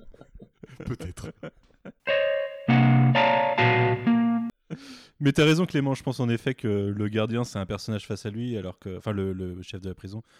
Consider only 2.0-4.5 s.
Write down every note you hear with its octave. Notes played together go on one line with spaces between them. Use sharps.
C5 C#5 D#5
C3 A#3 D4 F#5
C#5 D5 F5 A5 A#5
B1 A#2 B3 F#4 F5 A5
A#3